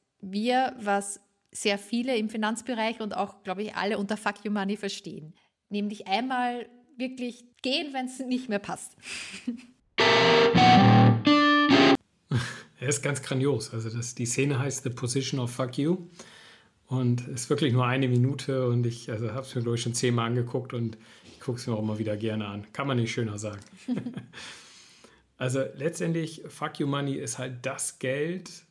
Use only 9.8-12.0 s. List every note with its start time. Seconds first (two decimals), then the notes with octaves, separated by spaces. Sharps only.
10.00 G4 A4 A#4 E5 A5
10.55 F2 A#2 D#3 B3 F#5
10.77 A#2 G3
11.27 D4
11.71 C#4 E4 F4 G4 G#4 E5